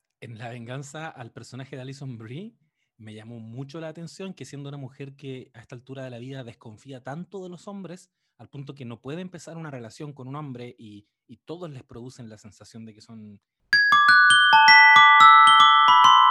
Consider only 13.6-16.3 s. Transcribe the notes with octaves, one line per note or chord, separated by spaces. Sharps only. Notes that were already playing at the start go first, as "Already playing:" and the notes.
G#6
D6
F#6
G7
A5
B6
D6
E6
G7
D6
B5
C6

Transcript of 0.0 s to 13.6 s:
en la venganza al personaje de Alison Brie, me llamó mucho la atención que siendo una mujer que a esta altura de la vida desconfía tanto de los hombres, al punto que no puede empezar una relación con un hombre y, y todos les producen la sensación de que son